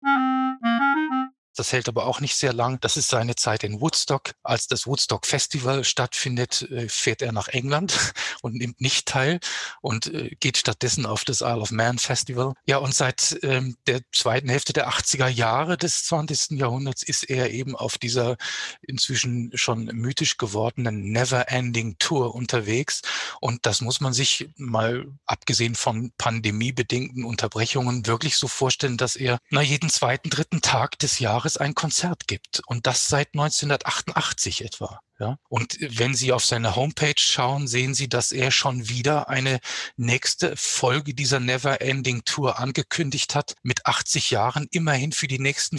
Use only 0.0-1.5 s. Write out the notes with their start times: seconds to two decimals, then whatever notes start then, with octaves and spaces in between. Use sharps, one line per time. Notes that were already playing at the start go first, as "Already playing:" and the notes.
0.05 C#4
0.16 C4
0.64 A#3
0.79 C#4
0.95 D#4
1.11 C4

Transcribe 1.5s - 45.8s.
Das hält aber auch nicht sehr lang. Das ist seine Zeit in Woodstock. Als das Woodstock Festival stattfindet, äh, fährt er nach England und nimmt nicht teil und äh, geht stattdessen auf das Isle of Man Festival. Ja, und seit ähm, der zweiten Hälfte der 80er Jahre des 20. Jahrhunderts ist er eben auf dieser inzwischen schon mythisch gewordenen Never Ending Tour unterwegs. Und das muss man sich mal abgesehen von pandemiebedingten Unterbrechungen wirklich so vorstellen, dass er na jeden zweiten, dritten Tag des Jahres ein Konzert gibt. Und das seit 1988 etwa. Ja, und wenn Sie auf seine Homepage schauen, sehen Sie, dass er schon wieder eine nächste Folge dieser Never Ending Tour angekündigt hat mit 80 Jahren, immerhin für die nächsten